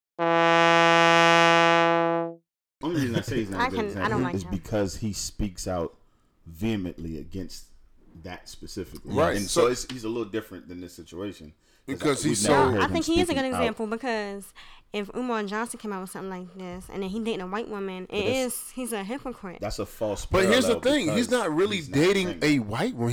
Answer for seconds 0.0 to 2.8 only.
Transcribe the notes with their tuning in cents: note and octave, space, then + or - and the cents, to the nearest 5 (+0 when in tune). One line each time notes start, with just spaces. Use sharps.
E3 +30